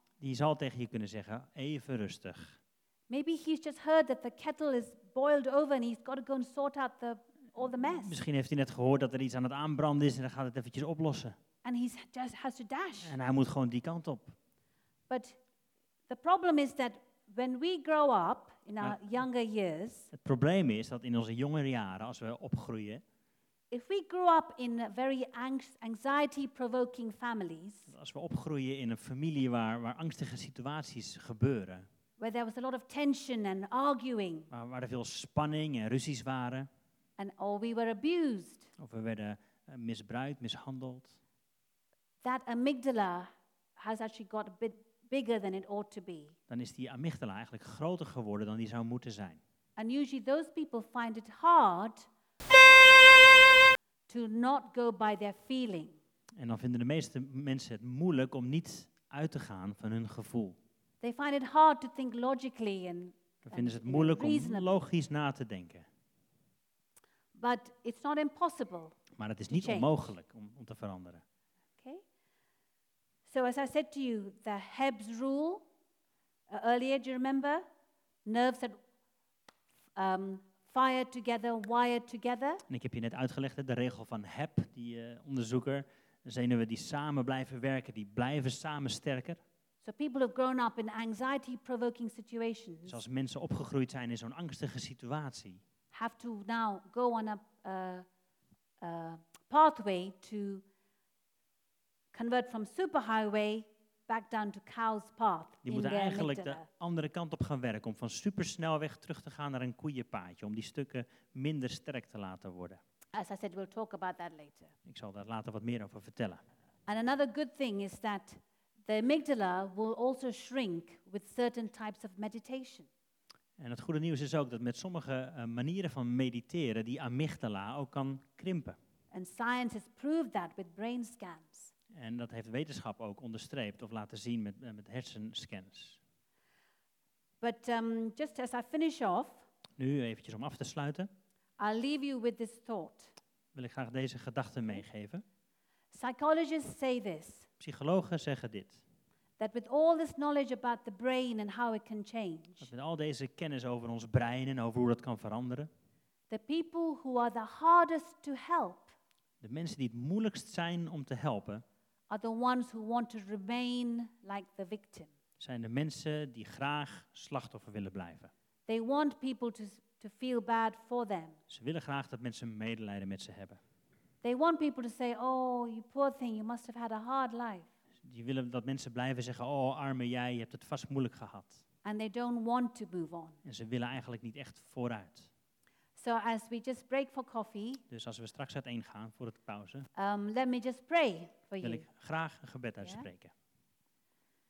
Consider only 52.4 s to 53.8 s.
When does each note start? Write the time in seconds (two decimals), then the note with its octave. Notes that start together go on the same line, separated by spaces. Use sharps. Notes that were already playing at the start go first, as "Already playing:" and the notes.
52.52 C5